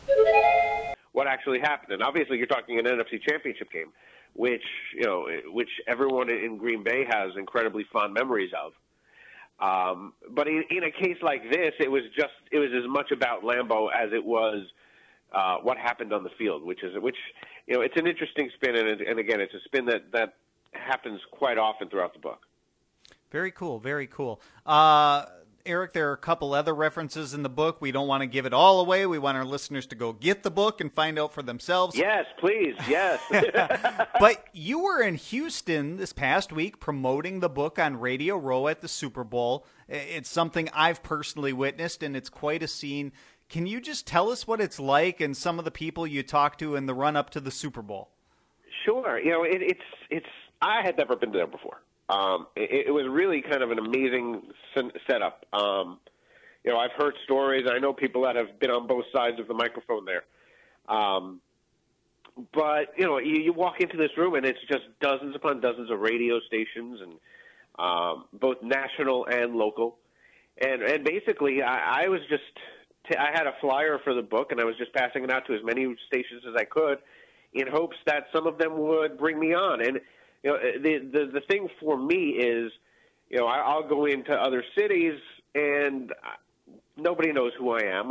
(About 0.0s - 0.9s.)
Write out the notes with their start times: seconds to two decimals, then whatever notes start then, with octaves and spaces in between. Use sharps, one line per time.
0.08 C#5
0.16 A4
0.25 E5
0.33 G#5
0.41 F5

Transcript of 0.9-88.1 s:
what actually happened. And obviously you're talking an NFC championship game, which, you know, which everyone in Green Bay has incredibly fond memories of. Um, but in, in a case like this, it was just it was as much about Lambeau as it was uh, what happened on the field, which is which you know it's an interesting spin, and, and again, it's a spin that that happens quite often throughout the book. Very cool. Very cool. Uh, Eric, there are a couple other references in the book. We don't want to give it all away. We want our listeners to go get the book and find out for themselves. Yes, please. Yes. but you were in Houston this past week promoting the book on Radio Row at the Super Bowl. It's something I've personally witnessed, and it's quite a scene. Can you just tell us what it's like and some of the people you talked to in the run up to the Super Bowl? Sure. You know, it, it's it's. I had never been there before. Um, it, it was really kind of an amazing sen- setup. Um, you know, I've heard stories. I know people that have been on both sides of the microphone there. Um, but you know, you, you walk into this room and it's just dozens upon dozens of radio stations and um, both national and local. And and basically, I, I was just t- I had a flyer for the book and I was just passing it out to as many stations as I could, in hopes that some of them would bring me on. And you know, the the the thing for me is, you know, I, I'll go into other cities and nobody knows who I am.